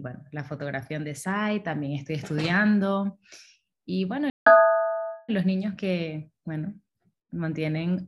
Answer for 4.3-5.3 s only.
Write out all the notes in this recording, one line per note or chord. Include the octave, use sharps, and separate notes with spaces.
E5 A5 D#6 F#6 G#6